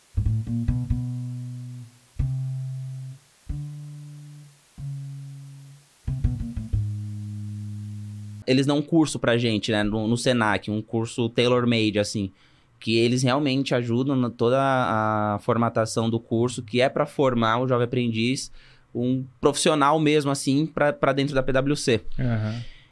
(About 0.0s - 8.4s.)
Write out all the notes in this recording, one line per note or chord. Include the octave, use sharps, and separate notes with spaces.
G#2
A2
A#2
B2
B2
C3
D3
C#3
C3
B2
A#2
A2
G#2